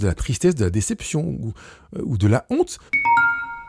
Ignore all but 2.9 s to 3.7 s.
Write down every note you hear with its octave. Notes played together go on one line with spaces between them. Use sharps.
C#7
A#5
F6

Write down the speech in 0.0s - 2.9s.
de la tristesse, de la déception ou, euh, de la honte